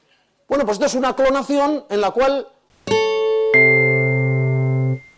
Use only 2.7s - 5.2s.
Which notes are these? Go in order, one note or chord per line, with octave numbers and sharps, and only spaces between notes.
A4 C#5
C3 C7